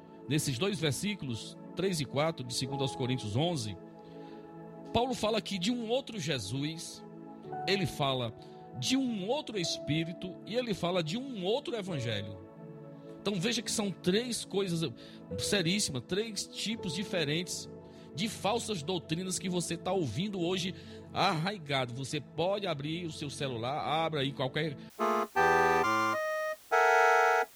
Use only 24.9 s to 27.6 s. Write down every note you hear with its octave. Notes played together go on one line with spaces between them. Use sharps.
A3 A#3 F4 G#4 A4
E2 B3 G4 G5 A5
A2 C6 D6 F6
D#5
A4 A#4 E5 F#5 G#5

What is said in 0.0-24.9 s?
nesses dois versículos, 3 e 4 de 2 aos Coríntios 11, Paulo fala aqui de um outro Jesus, ele fala de um outro Espírito e ele fala de um outro Evangelho. Então veja que são três coisas seríssimas, três tipos diferentes de falsas doutrinas que você está ouvindo hoje arraigado. Você pode abrir o seu celular, abra aí qualquer,